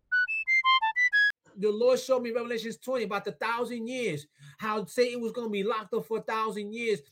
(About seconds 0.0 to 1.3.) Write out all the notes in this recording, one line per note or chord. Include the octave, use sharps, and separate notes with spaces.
F#6
E7
C7
C6
A5
B6
G#6